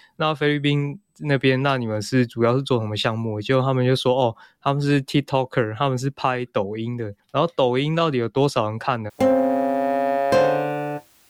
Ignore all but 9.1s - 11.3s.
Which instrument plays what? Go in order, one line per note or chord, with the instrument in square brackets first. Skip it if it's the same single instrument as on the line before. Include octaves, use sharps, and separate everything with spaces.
[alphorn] C#3 [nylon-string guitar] C4
[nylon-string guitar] D3 C5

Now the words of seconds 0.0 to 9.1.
那菲律宾。那边，那你们是主要是做什么项目？结果他们就说，哦，他们是 TikToker，他们是拍抖音的。然后抖音到底有多少人看呢？